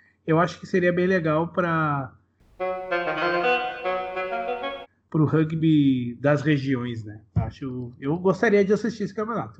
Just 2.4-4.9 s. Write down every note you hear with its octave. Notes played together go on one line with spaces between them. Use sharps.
F#3
F3
D#3
D#3
F3
F3
B3
F#3
F#3
A#3
B3
C#4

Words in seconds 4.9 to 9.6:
o rugby das regiões, né? Acho, eu gostaria de assistir esse campeonato.